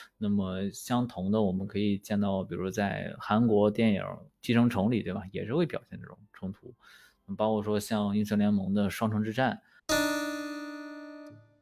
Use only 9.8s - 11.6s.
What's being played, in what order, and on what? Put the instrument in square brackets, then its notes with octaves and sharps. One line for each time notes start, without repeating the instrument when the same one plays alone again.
[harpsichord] D4 D#4